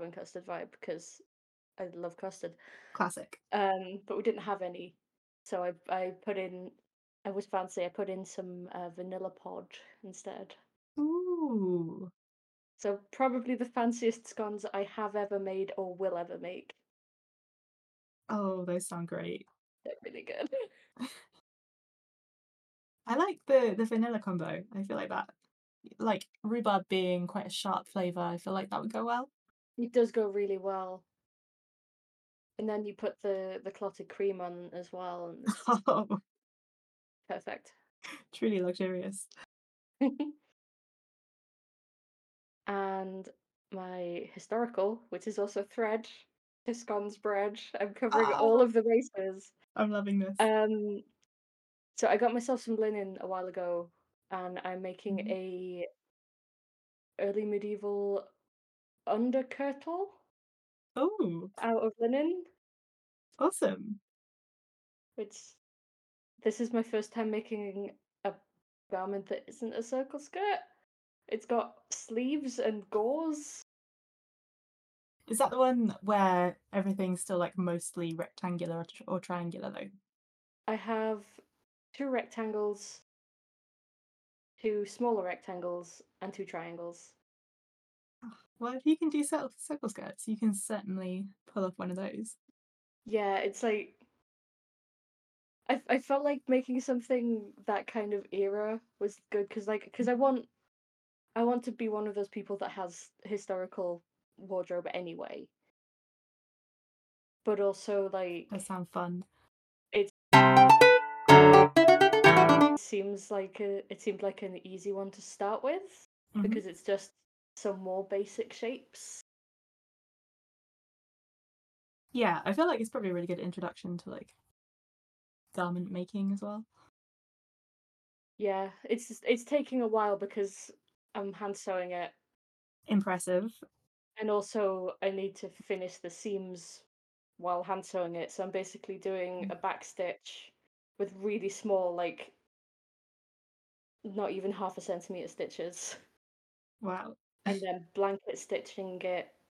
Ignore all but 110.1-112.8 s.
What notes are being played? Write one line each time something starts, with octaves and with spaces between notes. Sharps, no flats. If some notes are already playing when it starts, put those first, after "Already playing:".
C3 G3 C4 A5
G5
A5
B4
F#2 D3 F#3 A4
G4
E4
F#4
G4
A4
A2 E3 G3 G4
F#4
D4
D4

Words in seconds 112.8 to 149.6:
seems like a it seemed like an easy one to start with Mhm. because it's just some more basic shapes. Yeah, I feel like it's probably a really good introduction to like garment making as well. Yeah, it's just, it's taking a while because I'm hand sewing it Impressive. and also I need to finish the seams while hand sewing it. So I'm basically doing a back stitch with really small, like not even half a centimeter stitches, Wow. and then blanket stitching it